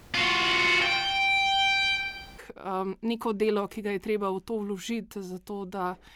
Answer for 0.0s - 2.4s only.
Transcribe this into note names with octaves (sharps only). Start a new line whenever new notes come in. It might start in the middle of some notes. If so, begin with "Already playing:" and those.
F4 F#4
G5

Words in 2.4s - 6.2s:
um, neko delo, ki ga je treba v to vložiti, zato da